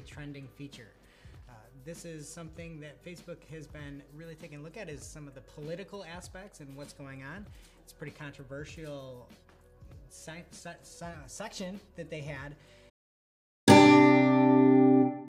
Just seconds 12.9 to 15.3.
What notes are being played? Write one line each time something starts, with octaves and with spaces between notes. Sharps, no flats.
C3 D4 G4